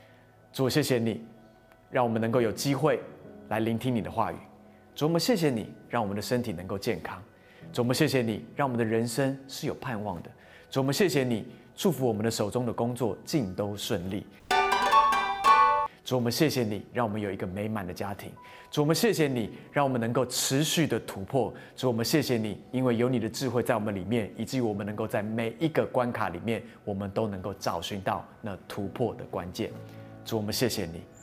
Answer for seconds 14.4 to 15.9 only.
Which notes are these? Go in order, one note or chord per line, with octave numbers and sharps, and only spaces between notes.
G4 F#5 A5
G5 B5
B4 D5
A5 C#6
G4 G5 B5
B4 D5 A5 C#6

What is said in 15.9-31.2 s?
主，我们谢谢你，让我们有一个美满的家庭；主，我们谢谢你，让我们能够持续的突破；主，我们谢谢你，因为有你的智慧在我们里面，以至于我们能够在每一个关卡里面，我们都能够找寻到那突破的关键。主，我们谢谢你，